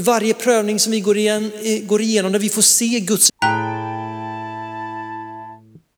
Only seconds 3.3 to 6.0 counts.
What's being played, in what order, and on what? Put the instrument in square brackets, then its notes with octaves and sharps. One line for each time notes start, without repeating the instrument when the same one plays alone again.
[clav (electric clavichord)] A2 G#4 [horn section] E4 A5 [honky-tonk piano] G5 [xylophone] A#5 F#6 B6